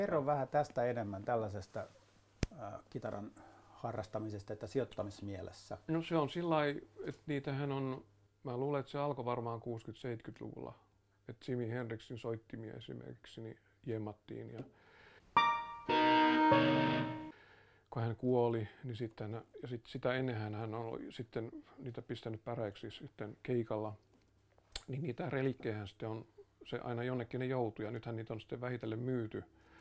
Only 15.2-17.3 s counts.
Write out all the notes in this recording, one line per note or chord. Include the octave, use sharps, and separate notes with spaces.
A#5 D6
D#4 F#4 A#4 B4
B2 D3 C#5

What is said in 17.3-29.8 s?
kun hän kuoli, niin sitten, ja sit, sitä ennen hän on sitten niitä pistänyt päräiksi sitten keikalla, niin niitä relikkejä sitten on, se aina jonnekin ne joutuu ja nythän niitä on sitten vähitellen myyty